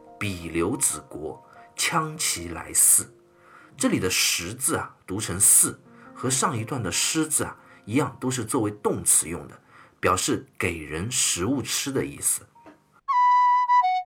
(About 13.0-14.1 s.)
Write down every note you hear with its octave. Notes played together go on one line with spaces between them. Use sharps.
C#6
B5
B5
F#5